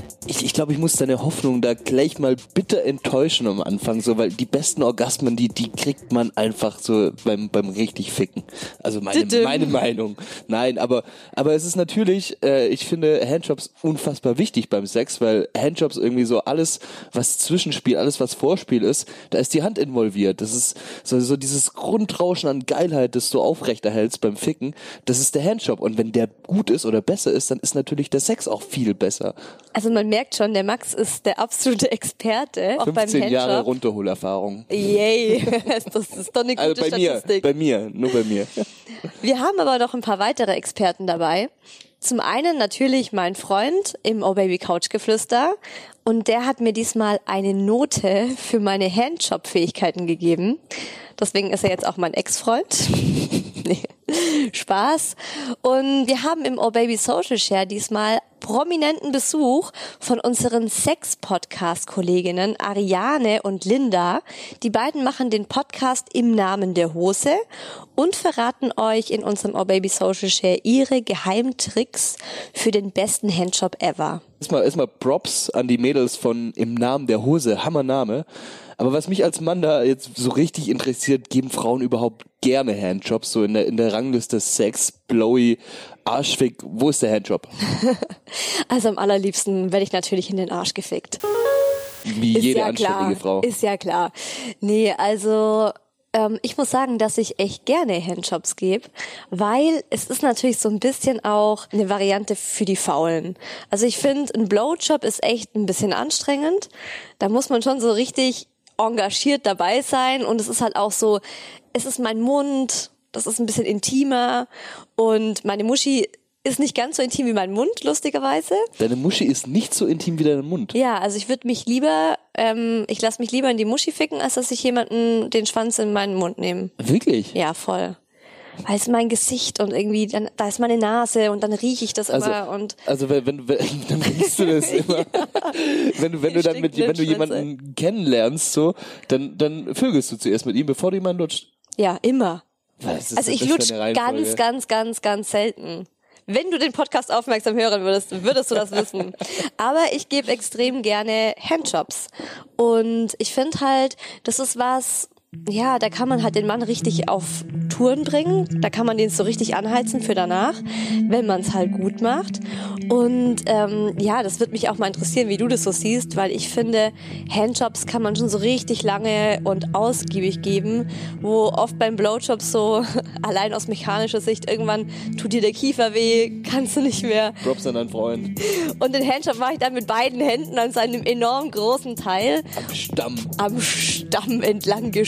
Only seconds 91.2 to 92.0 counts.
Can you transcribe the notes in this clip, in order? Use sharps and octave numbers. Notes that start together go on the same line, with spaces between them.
G#4
A#4
C#5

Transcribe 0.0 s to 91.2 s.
ich, ich glaube, ich muss deine Hoffnung da gleich mal bitter enttäuschen am Anfang, so, weil die besten Orgasmen, die, die kriegt man einfach so beim, beim richtig Ficken. Also meine, meine Meinung. Nein, aber, aber es ist natürlich, äh, ich finde Handjobs unfassbar wichtig beim Sex, weil Handjobs irgendwie so alles, was Zwischenspiel, alles was Vorspiel ist, da ist die Hand involviert. Das ist so, so dieses Grundrauschen an Geilheit, das du aufrechterhältst beim Ficken, das ist der Handjob. Und wenn der gut ist oder besser ist, dann ist natürlich der Sex auch viel besser. Also man merkt schon, der Max ist der absolute Experte. Auch 15 beim Jahre Runterholerfahrung. Yay, das ist doch eine gute also bei Statistik. Mir, bei mir, nur bei mir. Wir haben aber noch ein paar weitere Experten dabei. Zum einen natürlich mein Freund im Oh Baby Couch Geflüster und der hat mir diesmal eine Note für meine Handjob-Fähigkeiten gegeben. Deswegen ist er jetzt auch mein Ex-Freund. nee. Spaß. Und wir haben im Oh Baby Social Share diesmal prominenten Besuch von unseren Sex-Podcast-Kolleginnen Ariane und Linda. Die beiden machen den Podcast im Namen der Hose und verraten euch in unserem Oh Baby Social Share ihre Geheimtricks für den besten Handjob ever. Erstmal, erstmal Props an die Mädels von Im Namen der Hose, Hammer Name. Aber was mich als Mann da jetzt so richtig interessiert, geben Frauen überhaupt gerne Handjobs, so in der, in der Rangliste Sex, Blowy, Arschfick, wo ist der Handjob? also am allerliebsten werde ich natürlich in den Arsch gefickt.